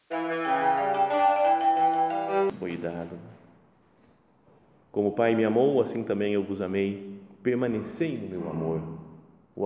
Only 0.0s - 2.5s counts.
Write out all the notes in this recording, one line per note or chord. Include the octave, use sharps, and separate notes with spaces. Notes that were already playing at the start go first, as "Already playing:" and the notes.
E3 F5
E3
C#3 G5
C#3 G5
G3 F5
D4 G5
D4 A5
G5
D4 F5
D5
E3 G5
E3 G5
E3 G5
E3 G5
G3 F5
G3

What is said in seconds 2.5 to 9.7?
foi dado. Como o Pai me amou, assim também eu vos amei. Permanecei no meu amor. O